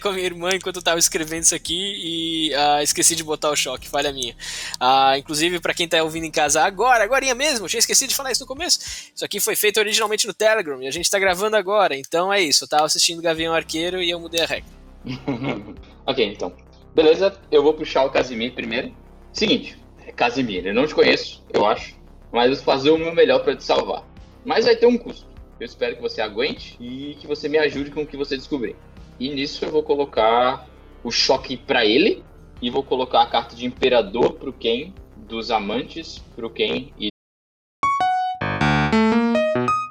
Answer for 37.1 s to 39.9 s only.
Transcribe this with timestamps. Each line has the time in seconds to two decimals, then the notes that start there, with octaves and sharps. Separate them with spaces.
37.83 C#6
38.00 F#5
38.41 G1
38.61 D2
38.92 A3
39.12 A#3
39.35 D#5
39.55 B2
39.68 D#6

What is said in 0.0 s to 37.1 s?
com a minha irmã enquanto eu tava escrevendo isso aqui e uh, esqueci de botar o choque, falha minha. Uh, inclusive, para quem tá ouvindo em casa agora, agora mesmo, tinha esquecido de falar isso no começo. Isso aqui foi feito originalmente no Telegram e a gente tá gravando agora, então é isso. Eu tava assistindo Gavião Arqueiro e eu mudei a regra. ok, então. Beleza, eu vou puxar o Casimir primeiro. Seguinte, Casimir, eu não te conheço, eu acho, mas eu vou fazer o meu melhor para te salvar. Mas vai ter um custo. Eu espero que você aguente e que você me ajude com o que você descobrir. E nisso eu vou colocar o choque para ele e vou colocar a carta de imperador pro Ken, dos amantes pro Ken e